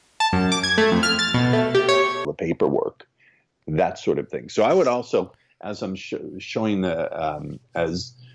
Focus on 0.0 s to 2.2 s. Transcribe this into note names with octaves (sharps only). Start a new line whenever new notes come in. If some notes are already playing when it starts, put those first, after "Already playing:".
A5
F#2
D6
G#6
A3
F2
F6
A6
B2
A3
G4
C#5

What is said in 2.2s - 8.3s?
the paperwork, that sort of thing. So I would also, as I'm sh- showing the, um, as